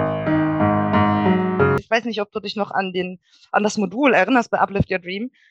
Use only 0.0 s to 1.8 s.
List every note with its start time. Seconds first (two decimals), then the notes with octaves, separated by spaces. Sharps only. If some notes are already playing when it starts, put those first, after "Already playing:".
Already playing: G#1
0.26 D#3
0.60 G#2
0.93 G#2
1.26 F#3
1.59 C#3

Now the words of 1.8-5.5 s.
Ich weiß nicht, ob du dich noch an den an das Modul erinnerst bei Uplift Your Dream.